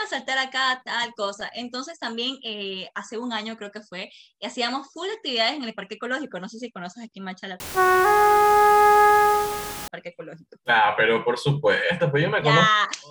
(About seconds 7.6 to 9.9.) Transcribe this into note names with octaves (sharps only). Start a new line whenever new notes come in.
F#4
G#4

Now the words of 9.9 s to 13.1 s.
parque ecológico. Ah, pero por supuesto, pues yo me conozco